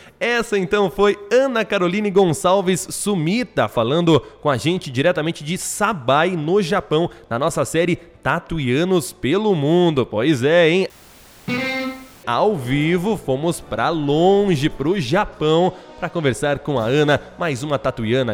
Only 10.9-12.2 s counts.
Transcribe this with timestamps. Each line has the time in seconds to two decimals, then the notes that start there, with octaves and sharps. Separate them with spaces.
11.49 B3
11.58 C4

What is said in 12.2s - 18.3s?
Ao vivo fomos para longe, pro Japão, para conversar com a Ana, mais uma tatuiana